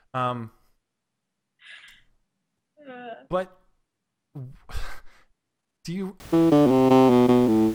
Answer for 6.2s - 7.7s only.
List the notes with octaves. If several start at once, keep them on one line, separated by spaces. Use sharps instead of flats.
E3
D3
B2
C3
C3
B2
B2
A2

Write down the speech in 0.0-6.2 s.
Um, uh. but do you?